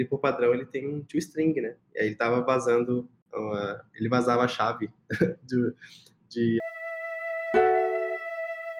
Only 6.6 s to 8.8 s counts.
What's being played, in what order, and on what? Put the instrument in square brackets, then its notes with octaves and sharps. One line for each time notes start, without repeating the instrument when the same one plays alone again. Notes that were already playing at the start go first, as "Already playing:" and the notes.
Already playing: [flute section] E5
[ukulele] F#4 A4 F#5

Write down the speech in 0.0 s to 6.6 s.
por padrão, ele tem um toString, né? E aí ele estava vazando, uma, ele vazava a chave do, de